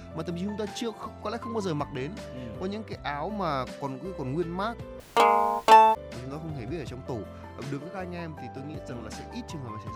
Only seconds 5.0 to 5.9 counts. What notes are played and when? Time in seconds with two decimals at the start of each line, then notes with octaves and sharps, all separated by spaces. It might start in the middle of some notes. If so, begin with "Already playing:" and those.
5.17 G#3 A#3
5.68 A3 A5